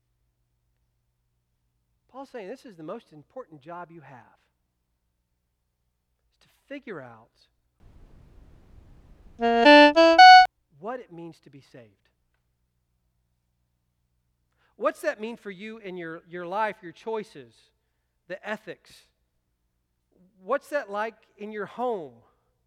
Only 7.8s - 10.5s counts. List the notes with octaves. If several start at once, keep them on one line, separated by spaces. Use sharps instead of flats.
A#3
D4
E4
F#5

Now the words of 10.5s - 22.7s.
what it means to be saved. What's that mean for you in your, your life, your choices, the ethics? What's that like in your home?